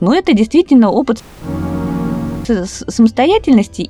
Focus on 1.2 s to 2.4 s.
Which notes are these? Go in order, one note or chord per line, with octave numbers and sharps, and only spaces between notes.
F1 D#3 F#3 A#3 C#4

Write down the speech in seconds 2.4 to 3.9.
самостоятельности